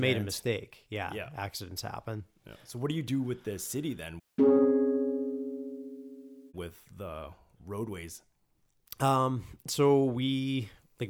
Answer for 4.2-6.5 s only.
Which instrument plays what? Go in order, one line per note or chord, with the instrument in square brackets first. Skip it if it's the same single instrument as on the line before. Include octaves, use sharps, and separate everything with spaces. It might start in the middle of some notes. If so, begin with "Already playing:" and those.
[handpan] C4 C#4 G#4